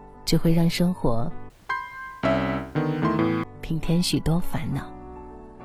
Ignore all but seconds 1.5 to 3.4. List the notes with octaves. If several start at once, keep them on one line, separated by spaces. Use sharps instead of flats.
B5 C6 G6 C7
C2 C#4 E5
D3 D#3 B3
E2 D#3 A3 E4 C6
A2 E3 B3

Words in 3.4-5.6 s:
平添许多烦恼。